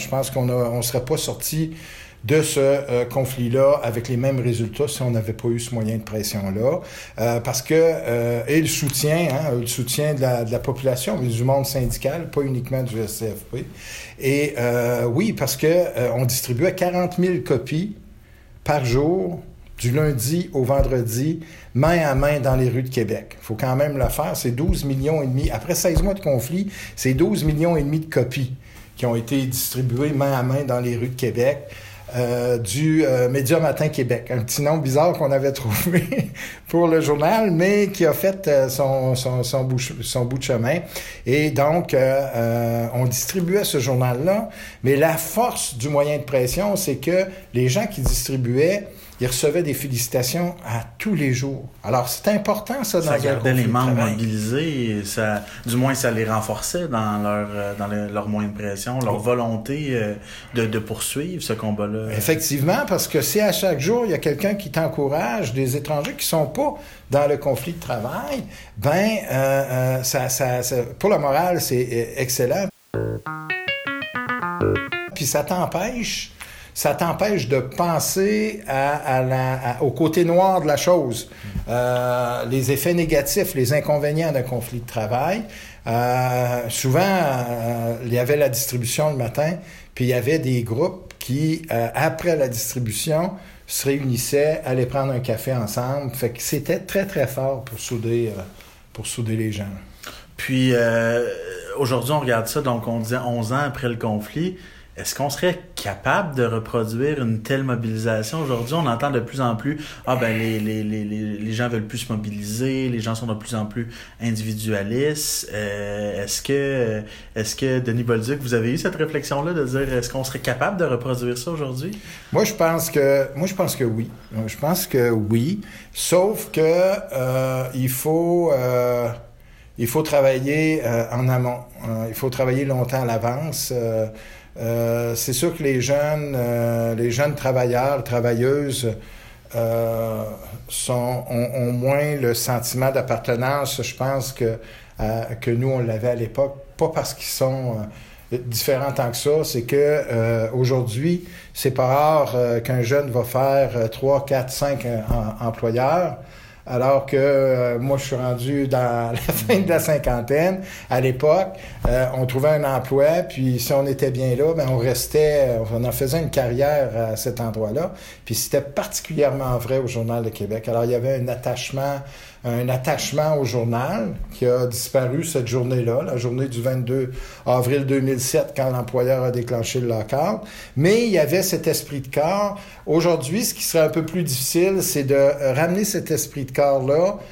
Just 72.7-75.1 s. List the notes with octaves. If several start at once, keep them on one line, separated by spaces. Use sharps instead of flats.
A1
D#3
F#4
C#5
C#4
D#5
B3
B3
F3
G1
C#4
F4